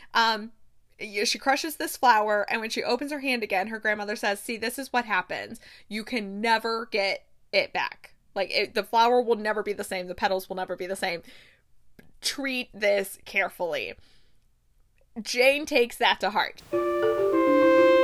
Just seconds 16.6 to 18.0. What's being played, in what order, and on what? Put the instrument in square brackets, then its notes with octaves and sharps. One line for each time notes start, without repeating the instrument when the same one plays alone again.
[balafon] F4 [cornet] D5
[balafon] A4
G4
[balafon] E4 [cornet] C5
[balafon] D4
E4
F4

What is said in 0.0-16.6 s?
um, she crushes this flower and when she opens her hand again her grandmother says see this is what happens. You can never get it back. Like it, the flower will never be the same. The petals will never be the same. Treat this carefully. Jane takes that to heart.